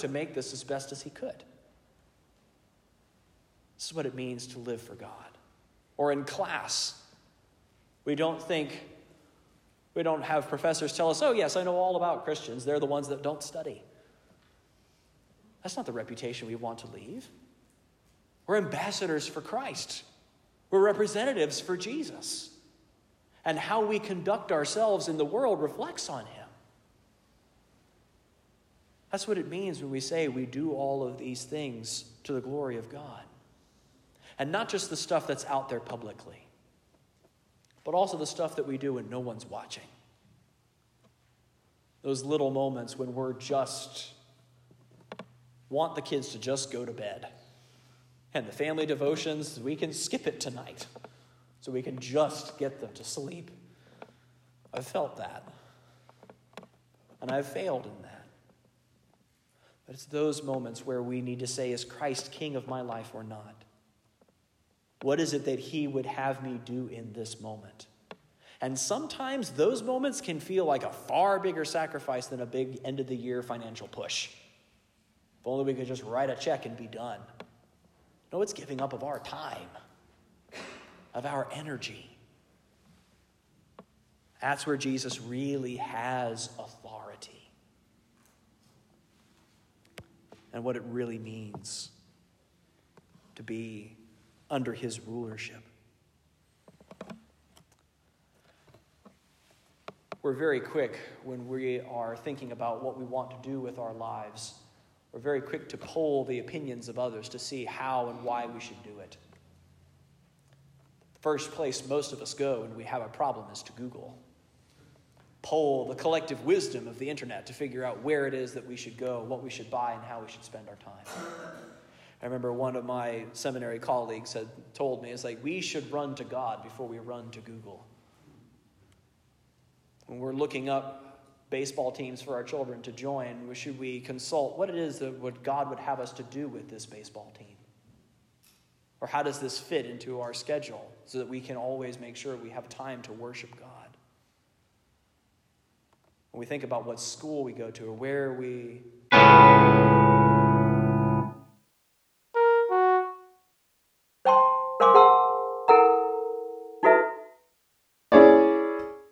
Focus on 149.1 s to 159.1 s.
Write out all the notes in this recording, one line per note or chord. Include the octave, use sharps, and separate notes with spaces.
C#2 A2 B3 C#4 B4
A#4
F#4
C5 G5 A5 C6
A#4 C5 F5 G#5 C6 D6
G#4 C5 F#5 A5 C6 E6
E4 A4 A#4 F#5 A#5
D#4 E4 F#4 A4 B4 E5
C#4 E4 G#4 C#5 D5